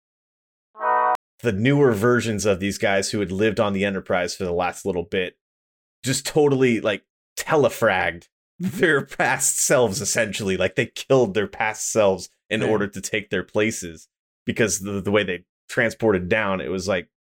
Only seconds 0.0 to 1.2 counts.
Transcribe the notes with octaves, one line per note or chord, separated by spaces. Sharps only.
A3 D#4 F#4 B4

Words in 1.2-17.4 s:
the newer versions of these guys who had lived on the enterprise for the last little bit just totally like telefragged their past selves essentially like they killed their past selves in Right. order to take their places because the, the way they transported down it was like